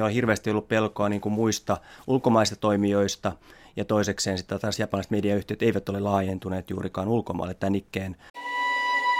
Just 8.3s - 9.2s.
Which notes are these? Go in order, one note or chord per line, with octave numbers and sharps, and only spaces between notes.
B5